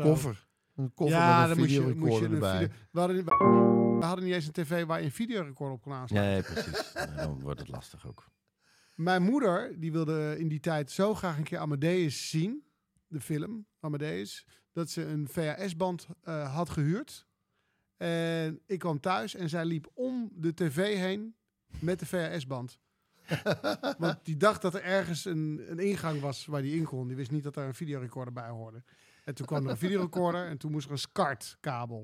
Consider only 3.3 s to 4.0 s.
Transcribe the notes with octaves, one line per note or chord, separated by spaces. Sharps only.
C#6
A#2 G3 C6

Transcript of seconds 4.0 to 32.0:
hadden niet eens een tv waar je een videorecorder op kon aansluiten. Nee, precies. Dan wordt het lastig ook. Mijn moeder, die wilde in die tijd zo graag een keer Amadeus zien. De film Amadeus. Dat ze een VHS-band eh, had gehuurd. En ik kwam thuis en zij liep om de tv heen met de VHS-band. Want die dacht dat er ergens een, een ingang was waar die in kon. Die wist niet dat er een videorecorder bij hoorde. En toen kwam er een videorecorder en toen moest er een SCART-kabel.